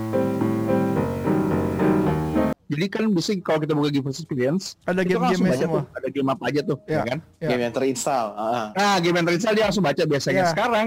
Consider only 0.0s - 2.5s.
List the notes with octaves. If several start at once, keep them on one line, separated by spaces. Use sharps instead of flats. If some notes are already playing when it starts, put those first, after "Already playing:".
Already playing: A2
G3 C4
A2
G3 C4
F#1
F#2 D#3 G3
F#1
F#2 D#3 G3
D#2
D#3 A3 C4 D#4